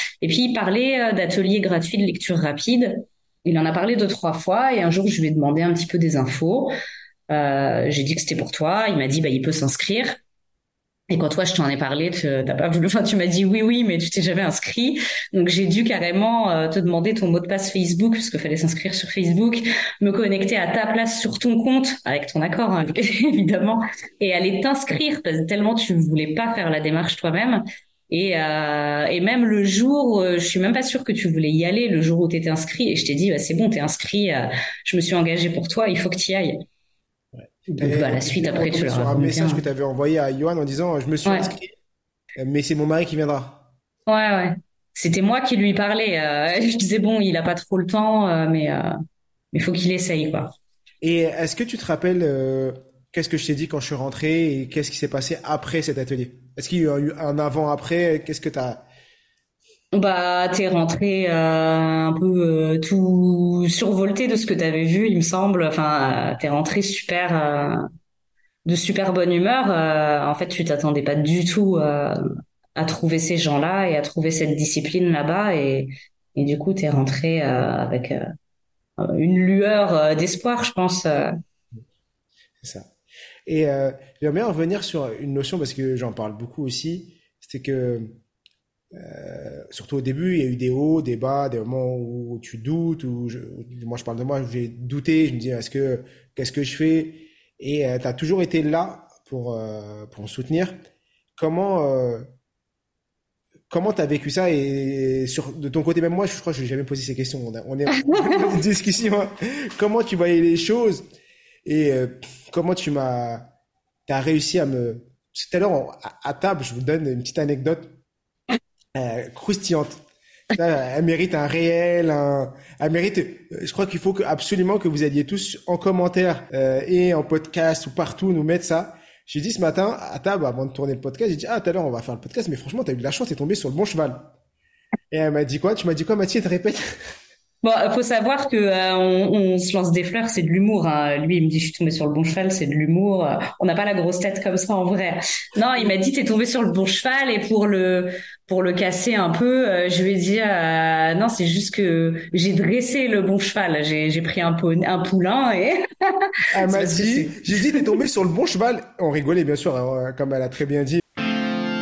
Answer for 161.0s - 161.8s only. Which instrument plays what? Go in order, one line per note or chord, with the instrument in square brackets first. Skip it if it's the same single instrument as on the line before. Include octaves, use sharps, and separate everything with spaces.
[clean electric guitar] D3 A3 C4 [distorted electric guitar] F3